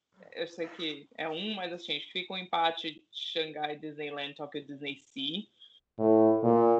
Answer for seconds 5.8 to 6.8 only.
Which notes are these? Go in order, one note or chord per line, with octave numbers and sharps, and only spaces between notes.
A2
A#2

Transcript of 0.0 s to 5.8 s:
Eu sei que é um, mas assim, acho que fica um empate Xangai Disneyland, Tokyo Disney Sea.